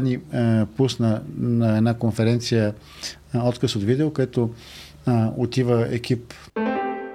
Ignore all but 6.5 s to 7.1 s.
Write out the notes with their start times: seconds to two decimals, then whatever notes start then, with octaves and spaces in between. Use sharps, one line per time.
6.56 A3
6.66 C4
6.75 G4